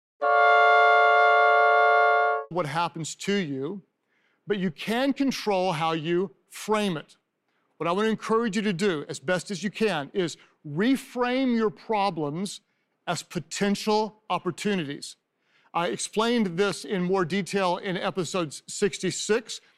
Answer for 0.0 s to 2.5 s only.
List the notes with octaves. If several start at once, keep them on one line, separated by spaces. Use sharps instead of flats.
A4 C#5 D5 F5